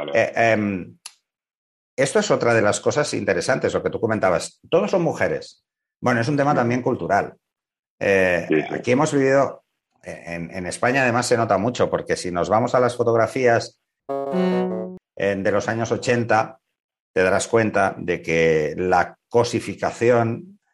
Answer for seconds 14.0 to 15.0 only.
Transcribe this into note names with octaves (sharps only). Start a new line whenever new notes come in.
C#3
C#3
C3 F#3
B2
A2